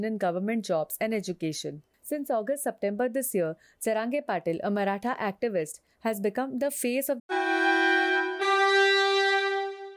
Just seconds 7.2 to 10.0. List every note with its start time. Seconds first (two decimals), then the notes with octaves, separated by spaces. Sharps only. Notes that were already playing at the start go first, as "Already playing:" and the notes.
7.30 E4 F#4 G5
8.40 G4